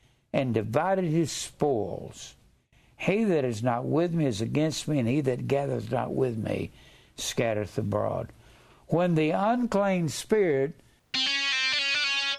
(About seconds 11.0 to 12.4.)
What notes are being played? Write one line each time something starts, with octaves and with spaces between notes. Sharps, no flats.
C4
C#4
C4
D4
C#4
D4
C#4